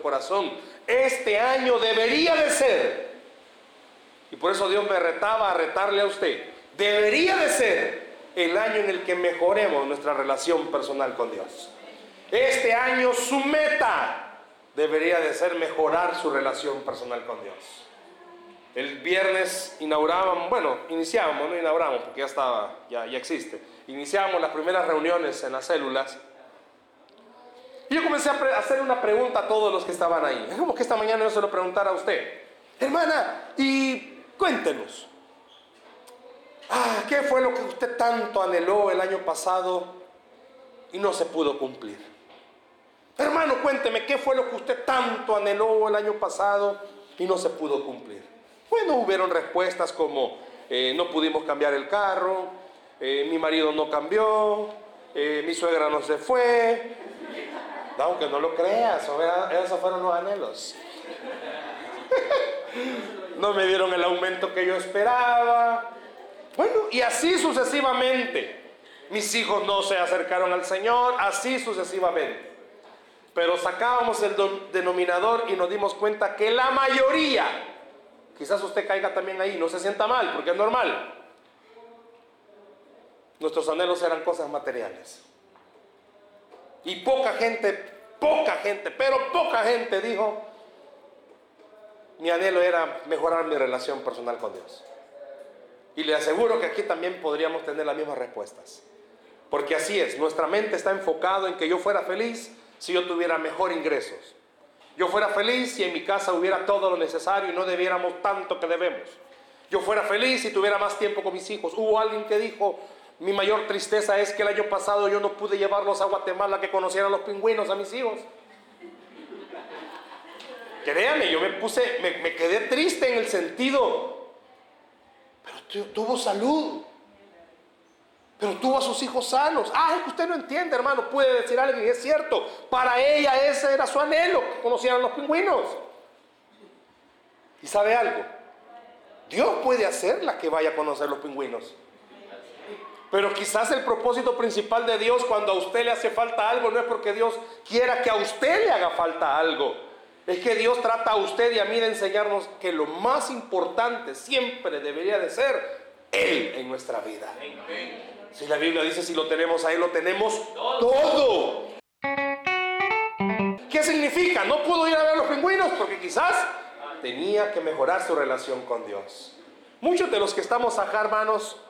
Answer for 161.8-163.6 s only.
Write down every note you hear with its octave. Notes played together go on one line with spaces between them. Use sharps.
C#4
C#4
F#4
G4
A4
G3
A3
G3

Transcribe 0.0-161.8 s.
corazón. Este año debería de ser, y por eso Dios me retaba a retarle a usted, debería de ser el año en el que mejoremos nuestra relación personal con Dios. Este año su meta debería de ser mejorar su relación personal con Dios. El viernes inaugurábamos, bueno, iniciábamos, no inauguramos porque ya estaba, ya, ya existe. Iniciábamos las primeras reuniones en las células. Y yo comencé a hacer una pregunta a todos los que estaban ahí. Es como que esta mañana yo se lo preguntara a usted. Hermana, y cuéntenos. Ah, ¿qué fue lo que usted tanto anheló el año pasado y no se pudo cumplir? Hermano, cuénteme, ¿qué fue lo que usted tanto anheló el año pasado y no se pudo cumplir? Bueno, hubieron respuestas como, eh, no pudimos cambiar el carro, eh, mi marido no cambió, eh, mi suegra no se fue. aunque no lo creas, esos fueron los anhelos. no me dieron el aumento que yo esperaba. Bueno, y así sucesivamente. Mis hijos no se acercaron al Señor, así sucesivamente. Pero sacábamos el denominador y nos dimos cuenta que la mayoría, quizás usted caiga también ahí, no se sienta mal, porque es normal. Nuestros anhelos eran cosas materiales. Y poca gente, poca gente, pero poca gente dijo, mi anhelo era mejorar mi relación personal con Dios. Y le aseguro que aquí también podríamos tener las mismas respuestas. Porque así es, nuestra mente está enfocado en que yo fuera feliz si yo tuviera mejor ingresos. Yo fuera feliz si en mi casa hubiera todo lo necesario y no debiéramos tanto que debemos. Yo fuera feliz si tuviera más tiempo con mis hijos. Hubo alguien que dijo, mi mayor tristeza es que el año pasado yo no pude llevarlos a Guatemala que conocieran los pingüinos a mis hijos. Créanme, yo me puse, me, me quedé triste en el sentido, pero tuvo salud pero tuvo a sus hijos sanos. Ah, es que usted no entiende, hermano. Puede decir alguien, es cierto. Para ella ese era su anhelo, que conocieran los pingüinos. ¿Y sabe algo? Dios puede hacerla que vaya a conocer los pingüinos. Pero quizás el propósito principal de Dios cuando a usted le hace falta algo no es porque Dios quiera que a usted le haga falta algo. Es que Dios trata a usted y a mí de enseñarnos que lo más importante siempre debería de ser Él en nuestra vida. Si la Biblia dice si lo tenemos ahí, lo tenemos todo.